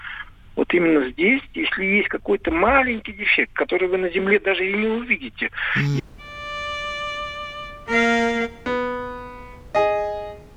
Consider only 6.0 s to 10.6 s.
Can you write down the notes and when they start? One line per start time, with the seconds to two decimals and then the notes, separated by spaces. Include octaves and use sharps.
6.24 D5
7.88 A#3 A#4 F5
8.66 B3
9.75 G#4 D#5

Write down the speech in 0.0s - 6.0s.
вот именно здесь, если есть какой-то маленький дефект, который вы на Земле даже и не увидите, mm.